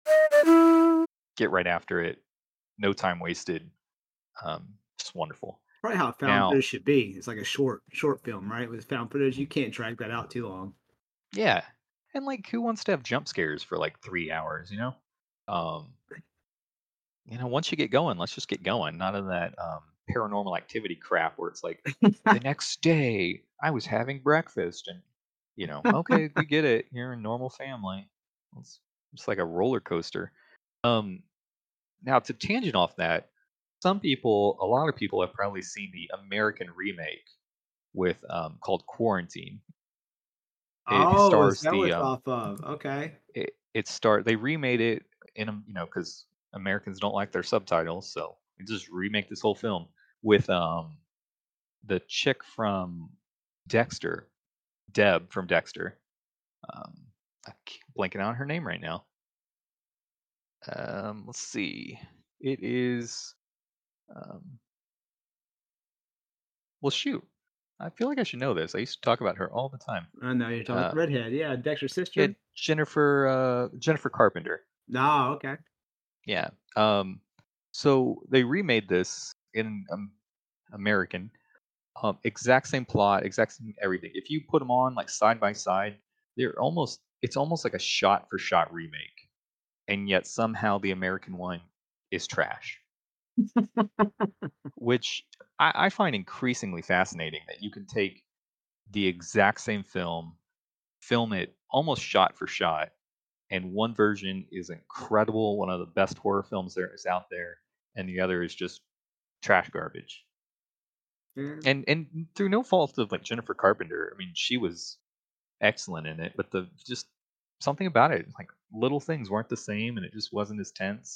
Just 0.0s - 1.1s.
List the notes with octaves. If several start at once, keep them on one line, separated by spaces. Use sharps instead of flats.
D#5
D5
E4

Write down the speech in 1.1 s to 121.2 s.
get right after it. No time wasted. Um, just wonderful. Probably how found Now- footage should be. It's like a short short film, right? With found footage, you can't drag that out too long. Yeah. And like who wants to have jump scares for like 3 hours, you know? Um you know, once you get going, let's just get going. None of that um paranormal activity crap where it's like the next day I was having breakfast and you know, okay, we get it. You're a normal family. It's it's like a roller coaster. Um now to tangent off that, some people, a lot of people have probably seen the American remake with um called Quarantine. It oh, stars that the, um, off of? Okay. it, it start they remade it in a you know because Americans don't like their subtitles, so they just remake this whole film with um the chick from Dexter, Deb from Dexter. Um, I'm blanking out her name right now. Um, let's see. It is. Um, well, shoot. I feel like I should know this. I used to talk about her all the time. I know you're talking Uh, redhead. Yeah, Dexter's sister. Yeah, Jennifer. Uh, Jennifer Carpenter. No, okay. Yeah. Um. So they remade this in um, American. Um, exact same plot, exact same everything. If you put them on like side by side, they're almost. It's almost like a shot for shot remake, and yet somehow the American one is trash. Which I, I find increasingly fascinating that you can take the exact same film, film it almost shot for shot, and one version is incredible, one of the best horror films there is out there, and the other is just trash garbage. Yeah. And and through no fault of like Jennifer Carpenter, I mean she was excellent in it, but the just something about it, like little things weren't the same, and it just wasn't as tense,